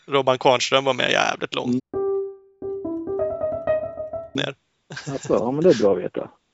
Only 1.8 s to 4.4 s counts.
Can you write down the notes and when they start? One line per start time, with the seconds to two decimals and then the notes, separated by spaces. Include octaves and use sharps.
1.94 G4
2.62 G4
2.85 E4
3.07 G4
3.19 D#5
3.30 E5
3.41 D#5
3.52 E5
3.67 D#5
3.83 E5
3.97 D#5
4.13 E5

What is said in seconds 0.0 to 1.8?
Robban Kvarnström var med jävligt långt Mm.